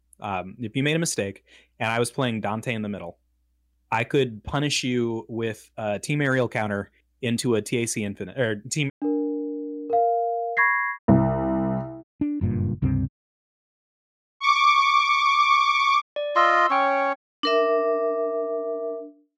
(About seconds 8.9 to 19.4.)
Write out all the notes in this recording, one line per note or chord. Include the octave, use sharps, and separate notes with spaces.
D4 A#4
A#4 F5
B5 C#6 G#6 A#6 C7
C2
D4
F#1 G2 A#2
C#2 G2 C3 C4
C#6 D6
D5
F4 D#5 C6 E6
C#4 C#5 G5 C#6
D4 A#4 E5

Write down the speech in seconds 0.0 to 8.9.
um, if you made a mistake and I was playing Dante in the middle, I could punish you with a team aerial counter into a TAC infinite or team